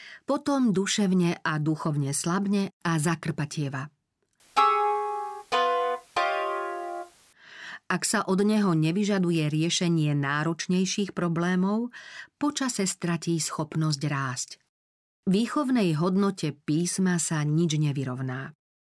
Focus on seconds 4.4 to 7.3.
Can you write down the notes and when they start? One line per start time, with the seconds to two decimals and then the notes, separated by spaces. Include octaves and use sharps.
4.57 G4 G#4 C#6 E6
5.52 B3 F4 B4
6.16 F4 G4 C#5 D#5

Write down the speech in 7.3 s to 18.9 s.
ak sa od neho nevyžaduje riešenie náročnejších problémov, počase stratí schopnosť rásť. Výchovnej hodnote písma sa nič nevyrovná.